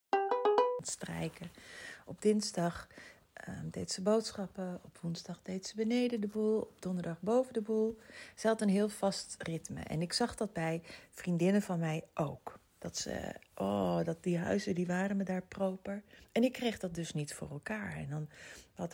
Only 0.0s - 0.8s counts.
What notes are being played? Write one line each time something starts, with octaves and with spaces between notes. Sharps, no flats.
G4
B4
G#4
B4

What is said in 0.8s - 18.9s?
het strijken. Op dinsdag um, deed ze boodschappen. Op woensdag deed ze beneden de boel. Op donderdag boven de boel. Ze had een heel vast ritme. En ik zag dat bij vriendinnen van mij ook. Dat ze, oh, dat die huizen, die waren me daar proper. En ik kreeg dat dus niet voor elkaar. En dan had